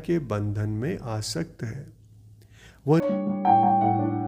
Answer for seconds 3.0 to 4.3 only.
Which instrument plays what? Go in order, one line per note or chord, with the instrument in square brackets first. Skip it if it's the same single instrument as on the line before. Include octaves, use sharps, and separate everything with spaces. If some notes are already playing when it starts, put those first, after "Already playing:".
Already playing: [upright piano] D4 C#5
G3
G3
A2 G5
G3 G5
A2 F#5
D4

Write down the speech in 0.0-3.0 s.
के बंधन में आसक्त है। वह